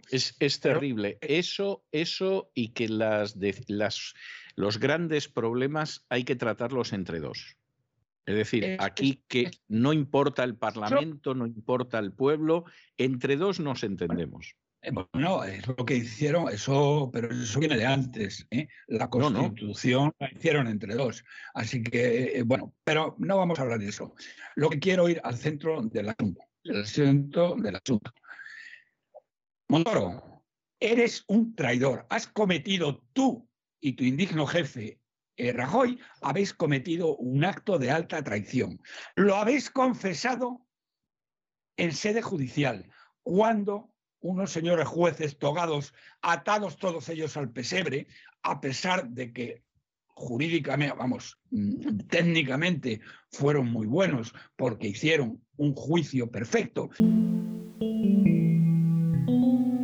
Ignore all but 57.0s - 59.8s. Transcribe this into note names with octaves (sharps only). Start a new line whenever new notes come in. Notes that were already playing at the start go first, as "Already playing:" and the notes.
Already playing: F3 A3
A3
G3
E3
C3
B3
C4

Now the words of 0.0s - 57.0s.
Es, terrible. Eh, eso, eso y que las, las, los grandes problemas hay que tratarlos entre dos. Es decir, aquí que no importa el Parlamento, no importa el pueblo, entre dos nos entendemos. Eh, bueno, es lo que hicieron, eso, pero eso viene de antes. ¿eh? La constitución la hicieron entre dos. Así que, eh, bueno, pero no vamos a hablar de eso. Lo que quiero ir al centro del asunto. El centro del asunto. Montoro, eres un traidor. Has cometido tú y tu indigno jefe eh, Rajoy, habéis cometido un acto de alta traición. Lo habéis confesado en sede judicial, cuando unos señores jueces togados, atados todos ellos al pesebre, a pesar de que jurídicamente, vamos, mm, técnicamente fueron muy buenos porque hicieron un juicio perfecto,